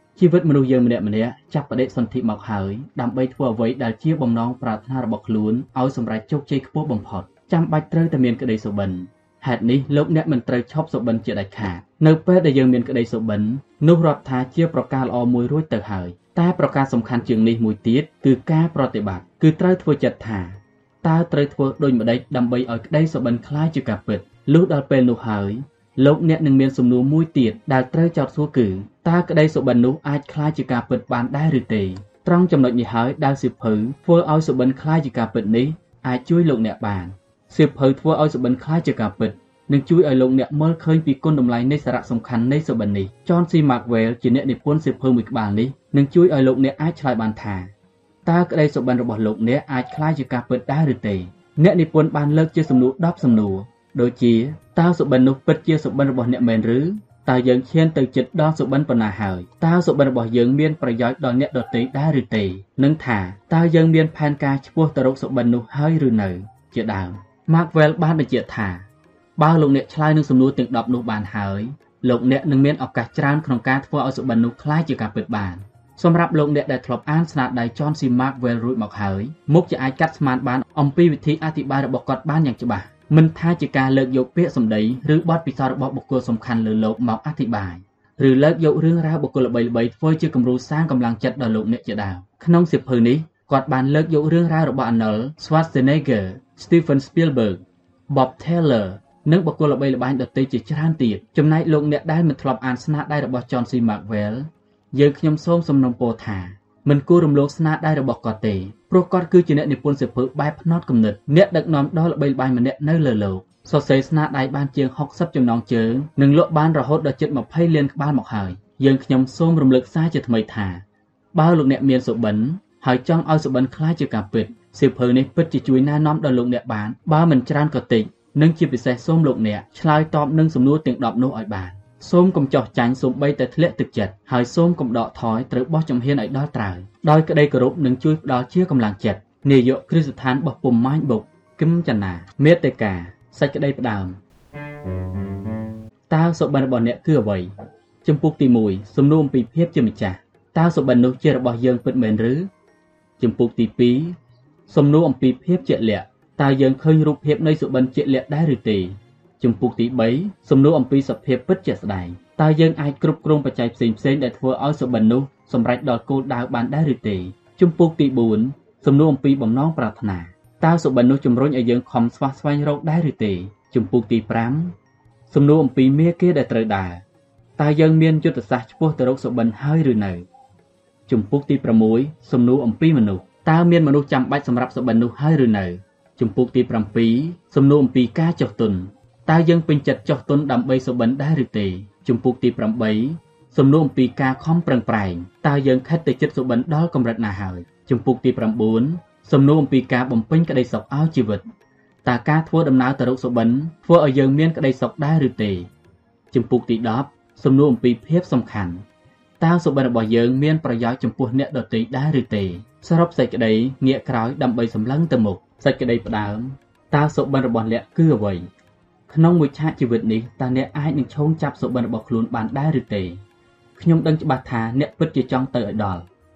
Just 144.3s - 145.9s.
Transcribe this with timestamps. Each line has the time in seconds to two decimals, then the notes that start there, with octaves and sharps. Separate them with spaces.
144.54 D3
144.84 F#2
145.14 G2
145.45 A2